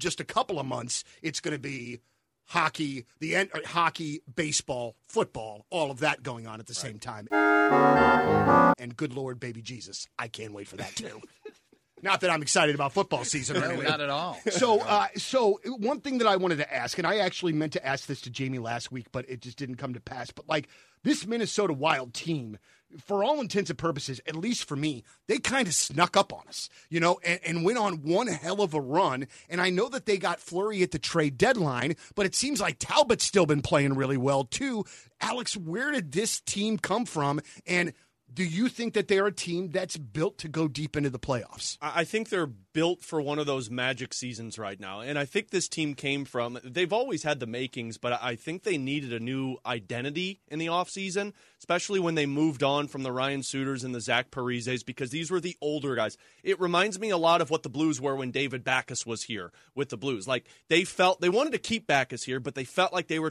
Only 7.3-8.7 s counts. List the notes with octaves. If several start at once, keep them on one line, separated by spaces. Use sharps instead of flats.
D#4 G#4 F5
D3 B3 C#4 F#4
D#2 D#3 B3 F5 A5 G6
G#2 D#3
F3 B3 C#4 D4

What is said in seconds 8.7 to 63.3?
And good Lord, baby Jesus, I can't wait for that too. Not that I'm excited about football season or No, anything. not at all. So, uh, so one thing that I wanted to ask, and I actually meant to ask this to Jamie last week, but it just didn't come to pass. But like this Minnesota Wild team, for all intents and purposes, at least for me, they kind of snuck up on us, you know, and, and went on one hell of a run. And I know that they got Fleury at the trade deadline, but it seems like Talbot's still been playing really well too. Alex, where did this team come from? And do you think that they're a team that's built to go deep into the playoffs? I think they're built for one of those magic seasons right now. And I think this team came from, they've always had the makings, but I think they needed a new identity in the offseason, especially when they moved on from the Ryan Suters and the Zach Parises, because these were the older guys. It reminds me a lot of what the Blues were when David Backes was here with the Blues. Like they felt, they wanted to keep Backes here, but they felt like they were